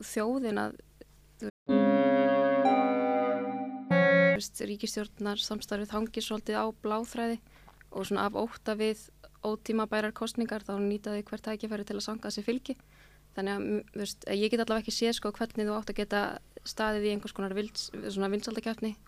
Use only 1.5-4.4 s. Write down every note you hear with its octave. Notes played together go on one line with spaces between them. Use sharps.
C#3 G#3 C4 C#4
B2 G5
F3 C#4 F#5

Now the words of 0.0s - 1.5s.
þjóðin að þú